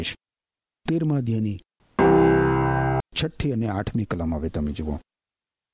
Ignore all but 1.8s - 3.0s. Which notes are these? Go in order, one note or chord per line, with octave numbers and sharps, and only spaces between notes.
C2 C3 E3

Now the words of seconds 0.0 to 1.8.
છે. તેરમા અધ્યાયની